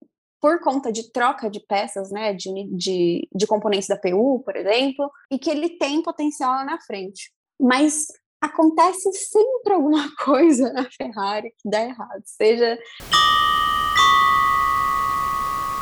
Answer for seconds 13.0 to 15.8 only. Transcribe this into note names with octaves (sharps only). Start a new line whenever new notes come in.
D6 D#6 A#6 F#7 G7
C#6 D#6 B6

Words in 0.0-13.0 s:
por conta de troca de peças, né? De, de, de componentes da PU, por exemplo, e que ele tem potencial lá na frente. Mas acontece sempre alguma coisa na Ferrari que dá errado, seja